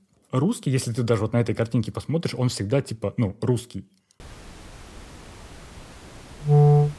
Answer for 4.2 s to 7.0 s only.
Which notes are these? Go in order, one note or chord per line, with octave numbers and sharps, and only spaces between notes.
D3